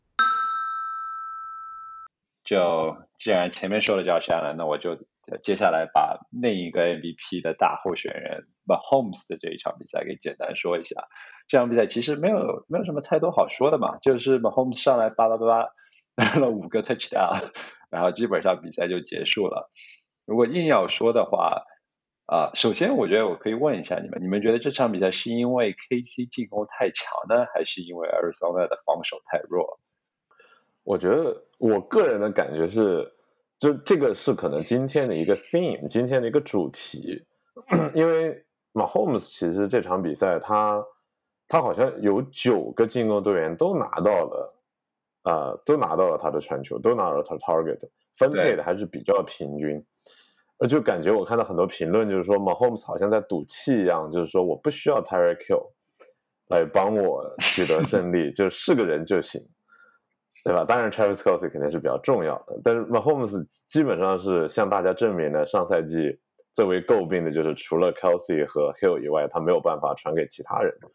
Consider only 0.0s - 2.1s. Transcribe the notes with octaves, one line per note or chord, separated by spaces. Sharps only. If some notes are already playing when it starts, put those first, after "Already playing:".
E6 G6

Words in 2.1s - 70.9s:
就既然前面说了叫 s 了，那我就 接下来把另一个 MVP 的大候选人 Mahomes 的这一场比赛给简单说一下。这场比赛其实没有没有什么太多好说的嘛，就是 Mahomes 上来巴拉巴拉 拿了五个 touchdown，然后基本上比赛就结束了。如果硬要说的话，啊，首先我觉得我可以问一下你们，你们觉得这场比赛是因为 KC 进攻太强呢，还是因为 Arizona 的防守太弱？我觉得我个人的感觉是，就这个是可能今天的一个 theme，今天的一个主题，因为 Mahomes 其实这场比赛他 他好像有九个进攻队员都拿到了，呃，都拿到了他的传球，都拿到了他 target，分配的还是比较平均，呃，就感觉我看到很多评论就是说 Mahomes 好像在赌气一样，就是说我不需要 Tyreek Hill 来帮我取得胜利， 就是个人就行。对吧？当然，Travis Kelsey 肯定是比较重要的，但是 Mahomes 基本上是向大家证明了上赛季 最为诟病的就是除了 Kelsey 和 Hill 以外，他没有办法传给其他人，